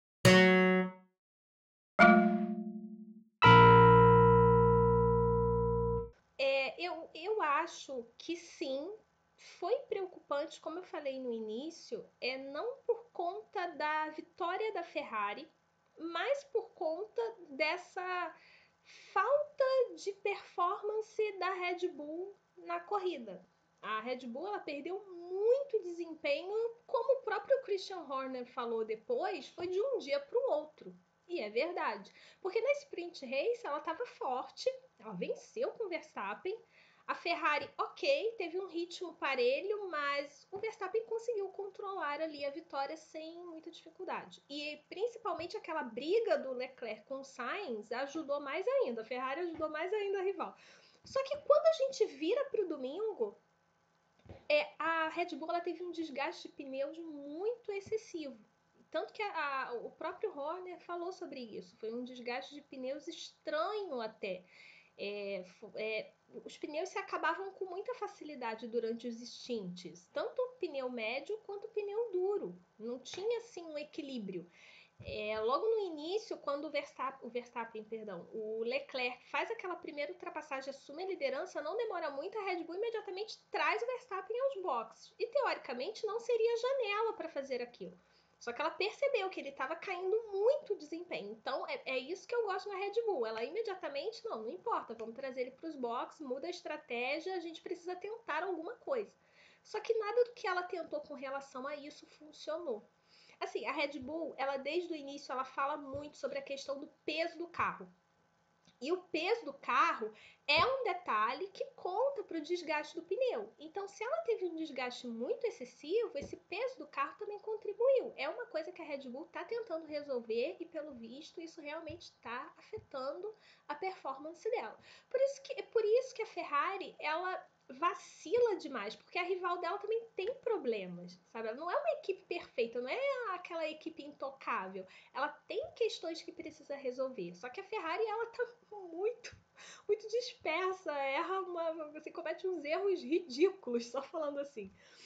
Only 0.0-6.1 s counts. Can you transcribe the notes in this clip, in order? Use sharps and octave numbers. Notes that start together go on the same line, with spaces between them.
F#3
F#3 G#3 A3 F4
A#1 A#4 B5 E6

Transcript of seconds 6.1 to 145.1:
É, eu, eu acho que sim, foi preocupante, como eu falei no início, é não por conta da vitória da Ferrari, mas por conta dessa falta de performance da Red Bull na corrida a Red Bull ela perdeu muito desempenho, como o próprio Christian Horner falou depois, foi de um dia para o outro. E é verdade, porque na sprint race ela estava forte, ela venceu com o Verstappen. A Ferrari, ok, teve um ritmo parelho, mas o Verstappen conseguiu controlar ali a vitória sem muita dificuldade. E principalmente aquela briga do Leclerc com o Sainz ajudou mais ainda. A Ferrari ajudou mais ainda a rival. Só que quando a gente vira para o domingo, é, a Red Bull ela teve um desgaste de pneus muito excessivo. Tanto que a, a, o próprio Horner falou sobre isso. Foi um desgaste de pneus estranho até. É, é, os pneus se acabavam com muita facilidade durante os stints, tanto o pneu médio quanto o pneu duro. Não tinha assim um equilíbrio. É, logo no início, quando o Verstappen, o Verstappen, perdão, o Leclerc faz aquela primeira ultrapassagem, assume a liderança, não demora muito, a Red Bull imediatamente traz o Verstappen aos boxes. E teoricamente não seria janela para fazer aquilo. Só que ela percebeu que ele estava caindo muito o desempenho. Então é, é, isso que eu gosto na Red Bull. Ela imediatamente, não, não importa, vamos trazer ele para os boxes, muda a estratégia, a gente precisa tentar alguma coisa. Só que nada do que ela tentou com relação a isso funcionou. Assim, a Red Bull, ela desde o início, ela fala muito sobre a questão do peso do carro. E o peso do carro é um detalhe que conta para o desgaste do pneu. Então, se ela teve um desgaste muito excessivo, esse peso do carro também contribuiu. É uma coisa que a Red Bull está tentando resolver e, pelo visto, isso realmente está afetando a performance dela. Por isso que, por isso que a Ferrari ela vacila demais, porque a rival dela também tem problemas, sabe? Ela não é uma equipe perfeita, não é aquela equipe intocável. Ela tem questões que precisa resolver. Só que a Ferrari ela tá muito muito dispersa, erra uma, você comete uns erros ridículos, só falando assim.